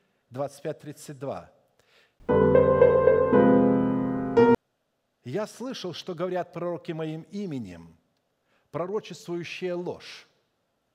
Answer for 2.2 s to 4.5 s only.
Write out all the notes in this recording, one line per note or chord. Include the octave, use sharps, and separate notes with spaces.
F2 D3 G3 B4
C5
C5
C5
C3 F3 G#3 B4
B2 A#4